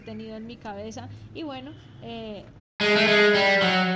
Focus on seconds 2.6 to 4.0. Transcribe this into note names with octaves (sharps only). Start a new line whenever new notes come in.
G#3
A3
G#3
G3
F#3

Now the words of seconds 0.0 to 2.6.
tenido en mi cabeza. Y bueno, eh,